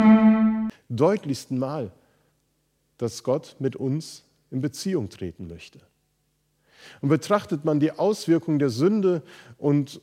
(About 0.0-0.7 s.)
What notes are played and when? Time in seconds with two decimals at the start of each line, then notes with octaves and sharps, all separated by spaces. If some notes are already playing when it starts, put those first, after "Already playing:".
Already playing: A3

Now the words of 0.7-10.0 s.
deutlichsten Mal. dass Gott mit uns in Beziehung treten möchte. Und betrachtet man die Auswirkungen der Sünde und